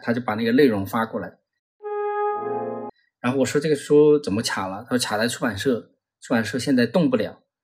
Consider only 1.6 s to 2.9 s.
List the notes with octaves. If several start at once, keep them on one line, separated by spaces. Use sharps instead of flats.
G#4
A#2 F3 A3 C4 G#4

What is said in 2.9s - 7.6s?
然后我说这个书怎么卡了？他说卡在出版社。出版社现在动不了